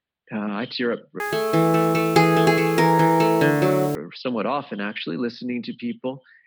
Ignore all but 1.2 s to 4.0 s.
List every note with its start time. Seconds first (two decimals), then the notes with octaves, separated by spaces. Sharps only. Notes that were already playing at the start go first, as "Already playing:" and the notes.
Already playing: G#4
1.33 A3
1.53 E3
1.74 A3
1.95 A3
2.16 E3 G#4
2.36 A3
2.47 G#4
2.58 A3
2.78 E3 A#4
2.99 E3
3.20 A3
3.41 D3
3.62 F#3